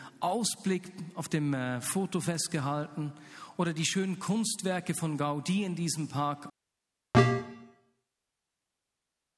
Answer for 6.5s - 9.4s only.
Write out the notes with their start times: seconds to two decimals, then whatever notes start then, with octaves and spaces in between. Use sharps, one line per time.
7.15 B2 A#3 G4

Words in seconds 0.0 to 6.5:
Ausblick auf dem äh, Foto festgehalten oder die schönen Kunstwerke von Gaudi in diesem Park.